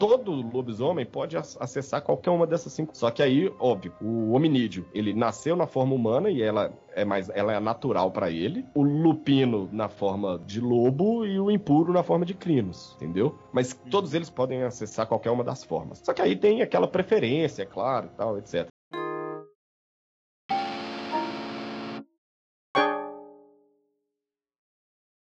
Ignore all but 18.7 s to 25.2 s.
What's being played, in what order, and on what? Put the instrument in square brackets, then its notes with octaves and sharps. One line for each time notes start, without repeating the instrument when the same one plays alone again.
[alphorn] D#3 [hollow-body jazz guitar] F4 [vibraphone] G#4 D#6
[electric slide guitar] A3 C#4 F4 [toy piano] G5
[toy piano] E4 D#5 A#5
[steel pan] D4 G#4 C#5 G5 C#6